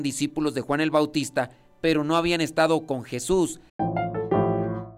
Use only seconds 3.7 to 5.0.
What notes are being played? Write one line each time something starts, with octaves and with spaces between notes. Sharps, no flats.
A1 A2 F3 G5
F5
A4
A1 A2 F3 G4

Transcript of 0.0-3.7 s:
discípulos de Juan el Bautista, pero no habían estado con Jesús.